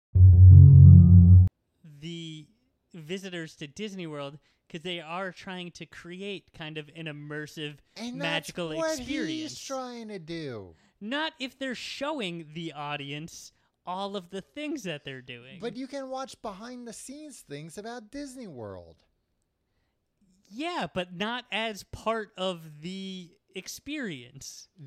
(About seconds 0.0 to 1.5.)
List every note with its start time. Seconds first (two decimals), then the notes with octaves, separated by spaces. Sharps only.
0.15 F#2
0.33 F#2
0.51 C#3
0.68 F#2
0.86 F3
1.04 F#2
1.22 F#2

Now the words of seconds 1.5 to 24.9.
the visitors to Disney World because they are trying to create kind of an immersive And magical that's what experience. he's trying to do. Not if they're showing the audience all of the things that they're doing. But you can watch behind the scenes things about Disney World. yeah, but not as part of the experience.